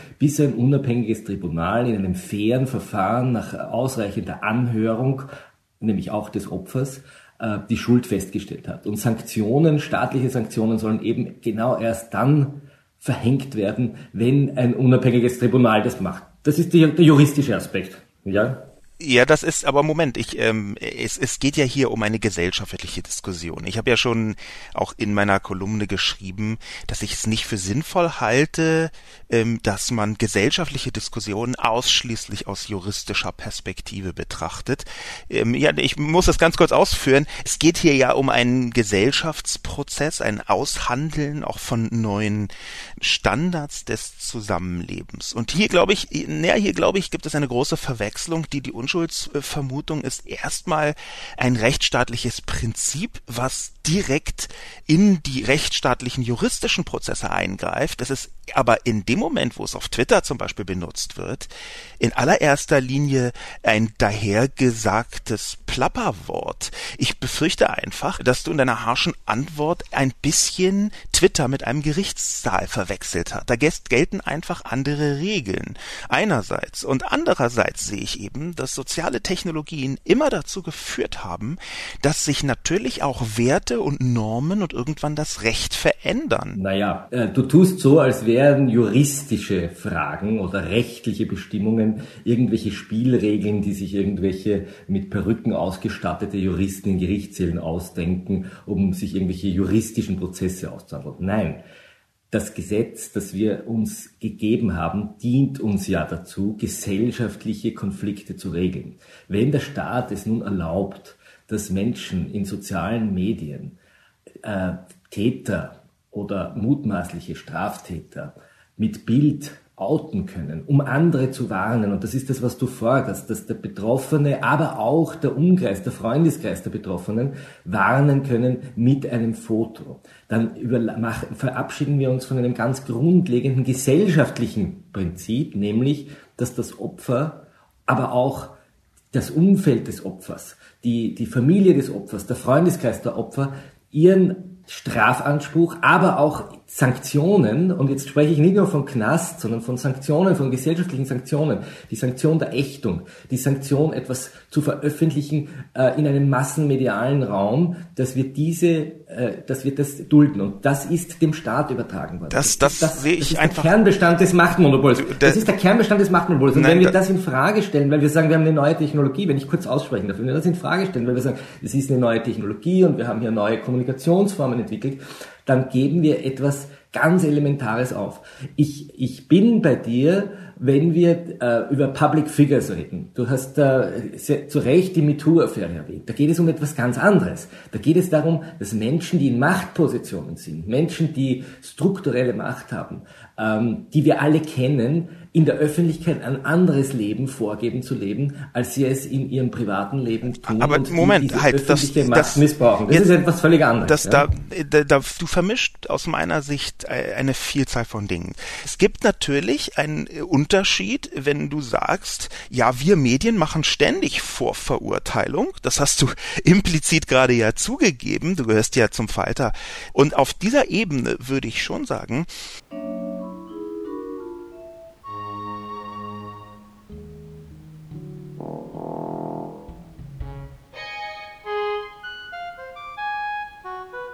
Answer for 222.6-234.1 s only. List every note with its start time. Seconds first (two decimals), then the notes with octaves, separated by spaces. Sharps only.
222.71 F#3 A#3 C#4 D4 C#5 E5
223.19 E4 B5 C#6
223.48 D#4 E4 G#4
223.85 D4 F#4 A#4 B5 C#6
224.18 F4 A5
224.52 E5
225.04 G#2 A#5 C#6
226.90 D#2 G#3
227.51 D#3
227.91 D3 E3 F#3
228.38 D#1
228.73 E1 D#3 C#4
229.68 E3
229.99 C#3
230.20 C#3
230.75 D#5 G#5 C#7
231.46 G#4 C6
232.03 F#6
232.33 F5
232.58 C5
232.76 D6
232.97 G#5
233.65 F#4
233.93 B4